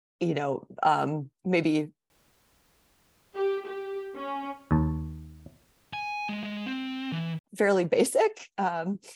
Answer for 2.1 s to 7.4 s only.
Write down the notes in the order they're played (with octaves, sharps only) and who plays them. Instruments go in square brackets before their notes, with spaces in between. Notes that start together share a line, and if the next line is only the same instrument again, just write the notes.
[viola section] G4
G4
C#4
[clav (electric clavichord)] D#2 A5
[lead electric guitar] G#5
G#3
G#3
C4
E3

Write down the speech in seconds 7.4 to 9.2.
fairly basic. Um,